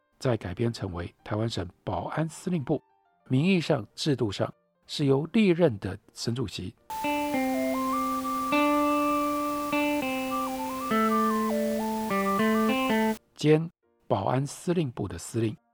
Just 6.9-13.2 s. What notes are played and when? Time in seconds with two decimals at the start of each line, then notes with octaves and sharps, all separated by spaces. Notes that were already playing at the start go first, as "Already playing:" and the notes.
Already playing: A5
7.04 D4
7.34 C4 G5
7.54 E5
7.74 C6
7.93 D6
8.24 D6
8.52 D4
9.73 D4
10.02 C4
10.31 D6
10.48 G5
10.58 A5
10.69 C6
10.81 D6
10.91 A3 E6
11.10 D6
11.30 C6
11.50 D5
11.80 A5
12.10 G3 D6
12.25 D6
12.39 A3 C6
12.55 D6
12.69 C4 C6
12.90 A3 A5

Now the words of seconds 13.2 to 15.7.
兼保安司令部的司令。